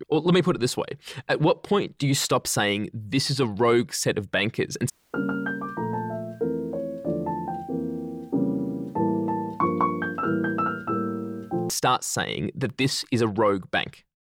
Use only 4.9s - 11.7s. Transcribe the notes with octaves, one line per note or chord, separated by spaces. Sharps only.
C#3 G3 A#3 F6
F6
G6
D6
A#2 F3 A3 A#5
A5
E5
F2 E3 A3 A#4
C#5
E2 D3 F3 A3 D5
A5
G5
F2 E3 A#3
F2 C#3 E3 G3 A#3
A2 E3 G3 A#3 A5
A5
G2 F3 A#3 C#6
C#6
G6
E6
A2 E3 G3 A#3 F6
G6
E6
F6
A2 G3 A#3 E6
A#2 F3 A3 G5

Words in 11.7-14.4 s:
start saying that this is a rogue bank?